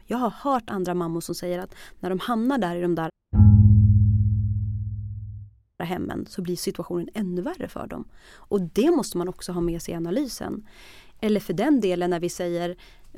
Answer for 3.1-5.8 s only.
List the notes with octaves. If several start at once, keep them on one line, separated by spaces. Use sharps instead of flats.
F1 B1 G#2